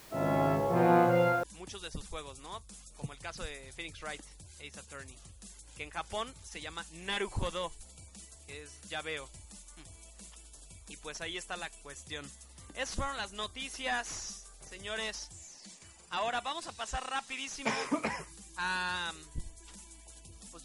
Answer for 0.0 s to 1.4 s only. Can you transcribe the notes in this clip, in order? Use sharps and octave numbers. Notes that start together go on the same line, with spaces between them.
G#1 C#2 G#2 C#4 F4 E5
B2 F3 F#3
C5 F5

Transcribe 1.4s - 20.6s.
muchos de sus juegos, ¿no? Como el caso de Phoenix Wright, Ace Attorney, que en Japón se llama Naruhodo, que es ya veo. Y pues ahí está la cuestión. Esas fueron las noticias, señores. Ahora vamos a pasar rapidísimo a pues